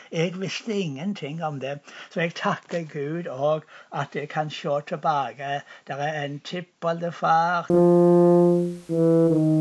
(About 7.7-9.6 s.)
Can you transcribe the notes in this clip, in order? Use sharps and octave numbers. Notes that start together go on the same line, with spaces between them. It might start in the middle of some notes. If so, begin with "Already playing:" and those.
Already playing: F3
E3
D#3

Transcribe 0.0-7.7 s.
Jeg visste ingenting om det. Så jeg takker Gud òg at jeg kan se tilbake. Det er en tippoldefar